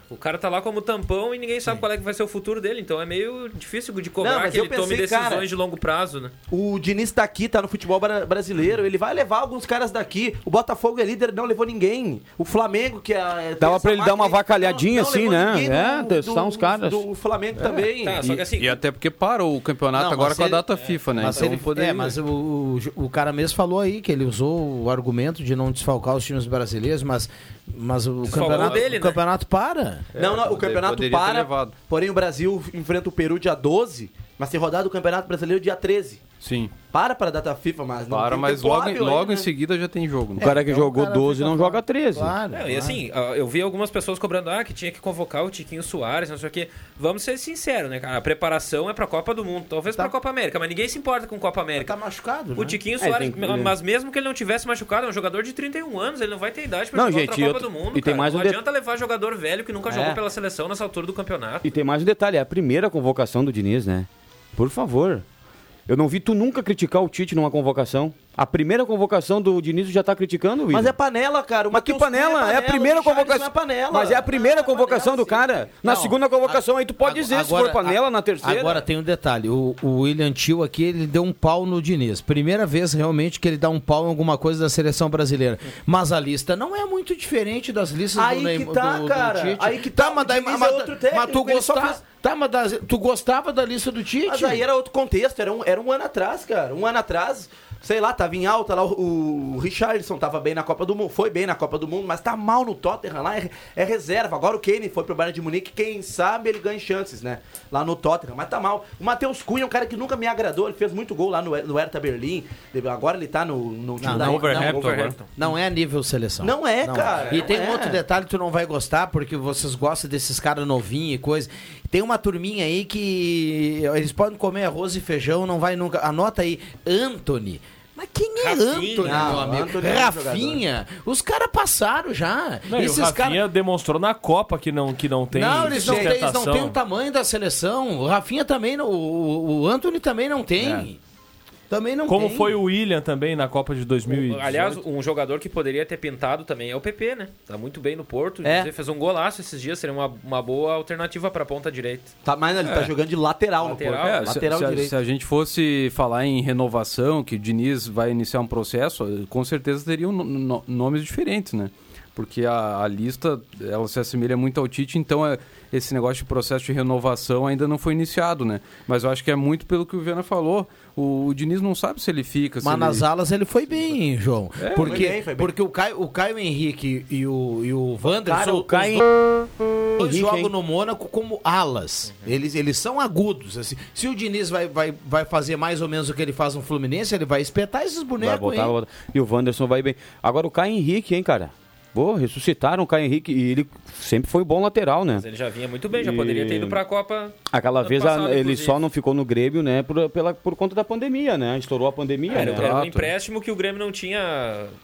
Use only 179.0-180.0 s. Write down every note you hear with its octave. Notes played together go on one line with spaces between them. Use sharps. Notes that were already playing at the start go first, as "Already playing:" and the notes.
Already playing: A#3
A3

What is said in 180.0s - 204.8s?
dois Henrique, jogam hein? no Mônaco como alas. Eles, eles são agudos. Assim. Se o Diniz vai, vai, vai fazer mais ou menos o que ele faz no Fluminense, ele vai espetar esses Vai bonecos botar, aí. vai botar. E o Wanderson vai bem. Agora o Caio Henrique, hein, cara? Pô, ressuscitaram o Caio Henrique e ele sempre foi bom lateral, né? Mas ele já vinha muito bem, já poderia ter ido pra Copa. Aquela vez passado, a- ele inclusive. só não ficou no Grêmio, né, por, pela, por conta da pandemia, né? Estourou a pandemia, Era, né? era um empréstimo que o Grêmio não tinha.